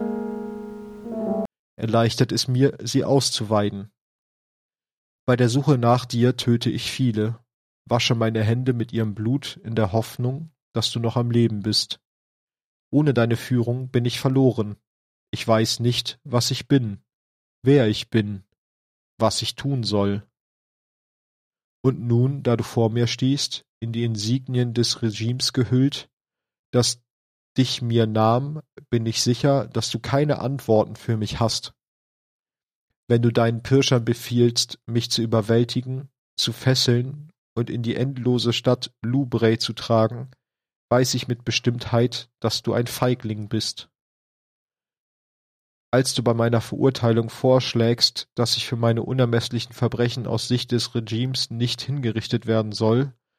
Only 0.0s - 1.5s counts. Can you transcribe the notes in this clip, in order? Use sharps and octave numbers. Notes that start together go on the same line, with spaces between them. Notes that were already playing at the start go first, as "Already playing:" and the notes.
Already playing: G#3 A#3
A#3
A3
G#3
G3 A3